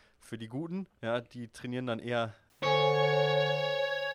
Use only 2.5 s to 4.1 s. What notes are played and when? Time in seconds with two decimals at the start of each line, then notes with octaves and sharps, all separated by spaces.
2.63 D3 C5 C#5 G#5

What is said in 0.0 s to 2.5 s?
Für die Guten, ja, die trainieren dann eher